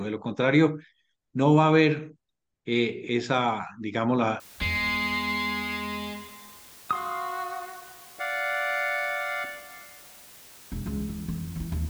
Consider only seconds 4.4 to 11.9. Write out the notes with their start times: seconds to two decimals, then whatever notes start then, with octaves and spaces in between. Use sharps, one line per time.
4.61 E2 G#3 B3 C7
6.91 F#4 F5 C6 D#6
8.19 D5 F5 F#5
10.72 E1 G2
10.86 C#2 E3
11.09 E3
11.28 F2 E3
11.56 E3 E4
11.72 D#2